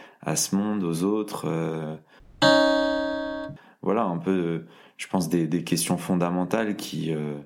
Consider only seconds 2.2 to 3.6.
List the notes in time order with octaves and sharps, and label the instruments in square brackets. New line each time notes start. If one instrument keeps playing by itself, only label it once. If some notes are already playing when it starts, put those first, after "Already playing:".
[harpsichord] C#4 D#4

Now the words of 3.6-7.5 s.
voilà un peu je pense des, des questions fondamentales qui